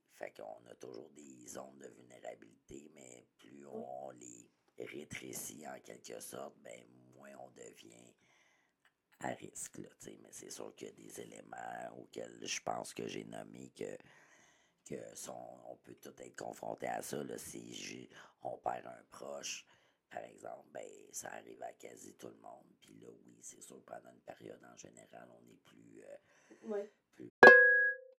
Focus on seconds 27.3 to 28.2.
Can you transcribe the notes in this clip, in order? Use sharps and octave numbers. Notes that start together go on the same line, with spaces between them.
B4 C5 G#6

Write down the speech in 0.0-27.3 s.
Fait qu'on a toujours des zones de vulnérabilité, mais plus on les rétrécit en quelque sorte, ben moins on devient à risque. Là, mais c'est sûr qu'il y a des éléments auxquels je pense que j'ai nommé que, que sont, on peut tout être confronté à ça. Là, si on perd un proche, par exemple, ben, ça arrive à quasi tout le monde. Puis là, oui, c'est sûr, pendant une période en général, on est plus, euh, plus,